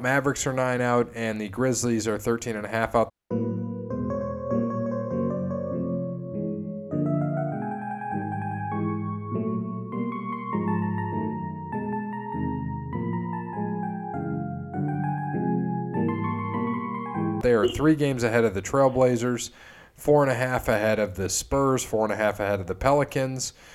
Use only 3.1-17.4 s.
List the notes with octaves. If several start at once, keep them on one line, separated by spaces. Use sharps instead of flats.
A2 F#3 A#3 B4
E2 B2 G#3 C5
C#5
C5
A#2 G3 A#3 C#5
C#5
C#5
C5
F#2 C#3 F#3 A#3 C5
D5
C#5
C3 F3 A3
G2 E3 G#3
G2 D3 F3 A#3 D#5
E5
F5
F#5
B2 G#3 G5
G#5
G5
G#5
G5
G#5
G#2 D#3 G3 G5
G#5
G5
G#5
G5
G#2 E3 G#3 C#6
A#2 F#3 A3
B2 G3 A#3 C6
C#6
C6
G#2 F3 G#3 A#5
A5
A#5
A#5
F#2 D#3 F#3 A3
B2 G#3 A5
A5
A#5
E2 C3 D#3 G#3 A#5
A2 F3 A#3 B5
A#5
A5
A2 F3 G#3 G#5
G5
F#2 C#3 E3 G#3 F5
G2 D3 F#3 F#5
G5
G#5
G#5
C3 F3 G#3
G#2 E3 G3 A#3 A5
C6
C#6
C6
B2 G3 A#3 B5
C#6
C6
C6
G#5
G#2 E3 G#3 G5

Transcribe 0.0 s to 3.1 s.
Mavericks are nine out. And the Grizzlies are 13 and a half out.